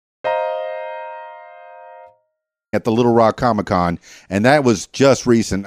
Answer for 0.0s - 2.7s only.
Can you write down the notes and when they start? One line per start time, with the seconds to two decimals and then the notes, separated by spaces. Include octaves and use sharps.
0.24 C5 D#5 F5 A#5